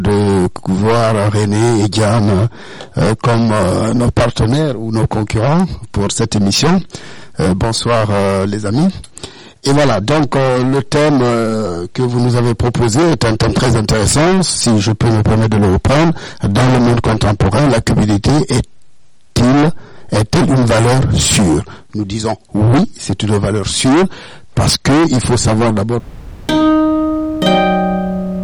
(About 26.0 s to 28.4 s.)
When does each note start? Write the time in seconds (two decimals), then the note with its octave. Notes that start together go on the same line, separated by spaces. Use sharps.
26.49 D#4
27.42 F#3 D5 D#5 G5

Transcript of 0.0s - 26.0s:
de voir René et Diane euh, comme nos partenaires ou nos concurrents pour cette émission. bonsoir les amis. Et voilà, donc euh, le thème euh, que vous nous avez proposé est un thème très intéressant, si je peux me permettre de le reprendre. Dans le monde contemporain, la communauté est-il est-elle une valeur sûre? Nous disons oui, c'est une valeur sûre, parce qu'il faut savoir d'abord